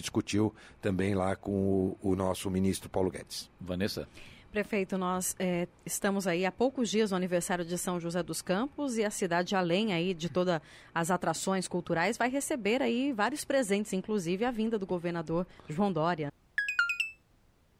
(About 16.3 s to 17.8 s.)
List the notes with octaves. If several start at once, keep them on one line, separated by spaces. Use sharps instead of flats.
G#6
D#7
F6
D#7
E7